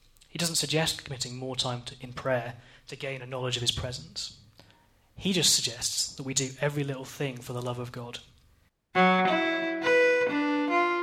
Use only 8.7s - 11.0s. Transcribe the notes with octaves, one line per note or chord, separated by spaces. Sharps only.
F#3
E4
B4
D4
F4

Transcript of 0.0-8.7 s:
He doesn't suggest committing more time to, in prayer to gain a knowledge of his presence. He just suggests that we do every little thing for the love of God.